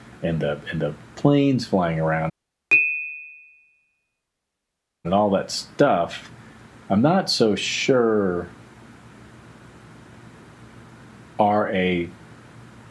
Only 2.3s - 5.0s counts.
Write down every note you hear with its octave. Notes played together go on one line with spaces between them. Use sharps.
D#7 E7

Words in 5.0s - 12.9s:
and all that stuff, I'm not so sure are a